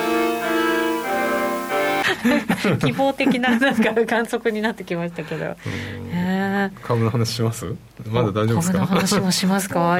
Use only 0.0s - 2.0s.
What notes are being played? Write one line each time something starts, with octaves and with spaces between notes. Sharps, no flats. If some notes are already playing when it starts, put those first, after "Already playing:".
Already playing: F3 A#3 E4 A4
F3 A#3 E4 A4
A#2 G3 C4
D3 G3 C4 F4 A4